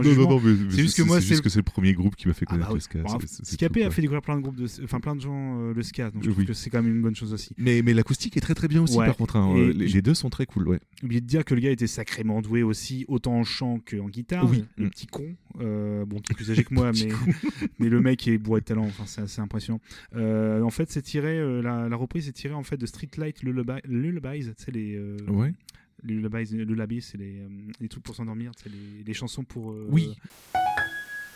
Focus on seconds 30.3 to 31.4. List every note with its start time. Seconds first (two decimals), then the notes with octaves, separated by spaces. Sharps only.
30.55 F#5
30.66 G#5
30.77 G#6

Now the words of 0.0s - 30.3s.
Non, non, non, c'est juste que moi, c'est le premier groupe qui m'a fait Ah connaître bah le ska. Bon, Scapé a fait découvrir plein de groupes, de, enfin plein de gens euh, le ska, donc je trouve que c'est quand même une bonne chose aussi. Mais, mais l'acoustique est très très bien aussi, par contre. Les, deux sont très cool, ouais. Oublié de dire que le gars était sacrément doué aussi, autant en chant qu'en guitare. Oui. Le Mm. petit con, euh, bon, plus âgé que moi, mais, mais le mec est bourré de talent. Enfin, c'est assez impressionnant. Euh, en fait, c'est tiré, euh, la, la reprise est tirée en fait de Streetlight Lullaby, Lullabies, tu sais les. euh, Ouais. Lullabies, lullabies, c'est les, euh, les trucs pour s'endormir, c'est les, les chansons pour. euh, Oui,